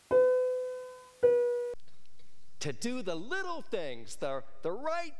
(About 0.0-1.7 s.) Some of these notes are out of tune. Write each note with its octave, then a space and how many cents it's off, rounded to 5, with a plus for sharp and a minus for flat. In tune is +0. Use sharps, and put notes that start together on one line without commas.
B4 +40
B4 -35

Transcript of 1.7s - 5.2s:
to do the little things, the, the right